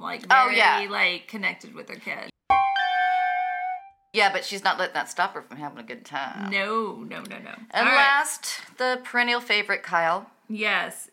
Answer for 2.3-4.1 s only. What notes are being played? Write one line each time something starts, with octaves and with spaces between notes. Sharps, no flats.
G5 C6 C#6
F#5 G6 A6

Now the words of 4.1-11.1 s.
Yeah, but she's not letting that stop her from having a good time. No, no, no, no. And All right. last, the perennial favorite, Kyle. Yes.